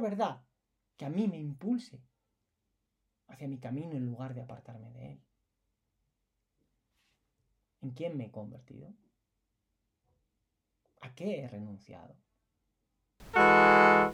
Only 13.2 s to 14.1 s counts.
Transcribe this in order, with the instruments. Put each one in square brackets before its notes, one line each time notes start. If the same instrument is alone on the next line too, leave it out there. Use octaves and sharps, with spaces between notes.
[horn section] E3 G#3 F#4 A4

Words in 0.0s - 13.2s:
verdad que a mí me impulse hacia mi camino en lugar de apartarme de él. ¿En quién me he convertido? ¿A qué he renunciado?